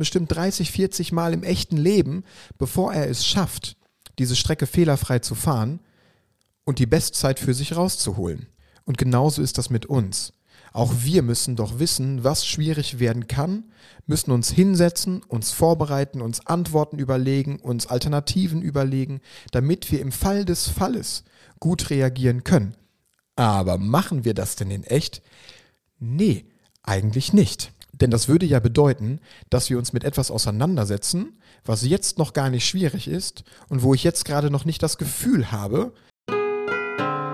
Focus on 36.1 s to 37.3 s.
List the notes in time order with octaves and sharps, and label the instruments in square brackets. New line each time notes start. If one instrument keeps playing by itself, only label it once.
[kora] B3 G#4
B4 F5
D3 C4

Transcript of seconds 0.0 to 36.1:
bestimmt 30, 40 Mal im echten Leben, bevor er es schafft, diese Strecke fehlerfrei zu fahren und die Bestzeit für sich rauszuholen. Und genauso ist das mit uns. Auch wir müssen doch wissen, was schwierig werden kann, müssen uns hinsetzen, uns vorbereiten, uns Antworten überlegen, uns Alternativen überlegen, damit wir im Fall des Falles gut reagieren können. Aber machen wir das denn in echt? Nee, eigentlich nicht. Denn das würde ja bedeuten, dass wir uns mit etwas auseinandersetzen, was jetzt noch gar nicht schwierig ist und wo ich jetzt gerade noch nicht das Gefühl habe,